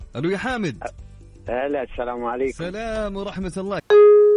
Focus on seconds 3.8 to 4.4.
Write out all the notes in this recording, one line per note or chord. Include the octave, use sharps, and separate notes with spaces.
G#4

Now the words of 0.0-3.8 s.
ألو يا حامد. هلا السلام عليكم. سلام ورحمة الله.